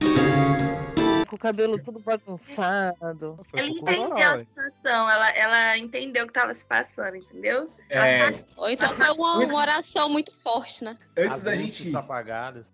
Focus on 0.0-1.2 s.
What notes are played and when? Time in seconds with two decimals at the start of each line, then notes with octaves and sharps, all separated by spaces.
0.01 D#4 F#4 G4 C#5
0.15 D2 C#3 C#4 C#5 F5
0.59 D#2
0.97 E4 G4 A4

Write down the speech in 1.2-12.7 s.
Com o cabelo tudo bagunçado. Ela entendeu a situação, ela, ela entendeu o que tava se passando, entendeu? É. Ou então foi uma, uma oração muito forte, né? Antes da As gente. luzes apagadas.